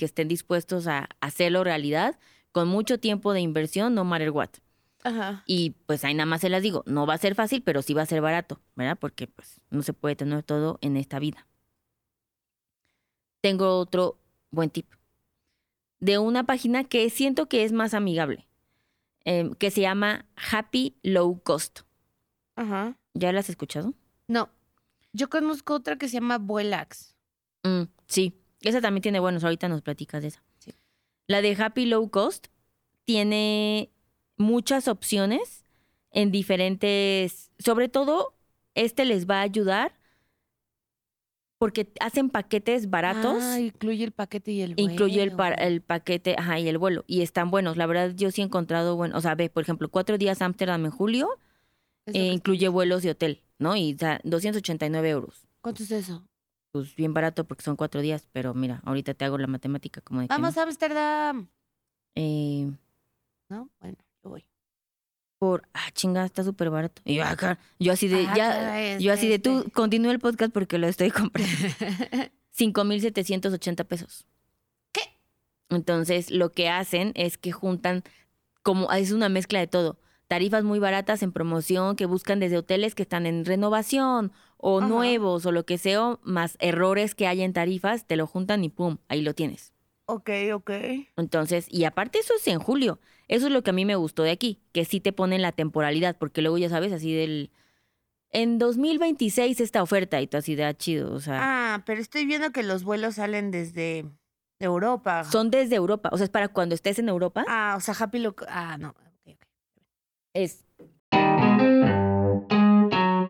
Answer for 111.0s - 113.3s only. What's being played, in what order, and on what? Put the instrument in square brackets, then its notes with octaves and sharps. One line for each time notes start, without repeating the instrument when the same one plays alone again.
[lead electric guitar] D#3 G3
B2 G#3
C4
D2 G2
G#3
F#3